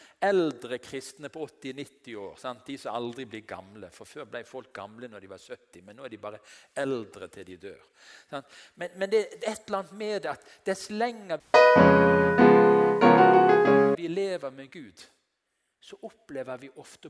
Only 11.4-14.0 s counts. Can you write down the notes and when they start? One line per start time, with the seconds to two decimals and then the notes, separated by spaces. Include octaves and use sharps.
11.54 B4 D#5
11.76 F2 C#3 G#3 C#4
12.38 C#3 F3 G#3 B3
13.01 C#3 F3 G#3 B3 A#4 C#5
13.17 F#4 A#4
13.33 F#4
13.49 G#4
13.65 C#3 G#3 C#4 G#4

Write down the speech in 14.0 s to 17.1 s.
vi lever med Gud, så opplever vi ofte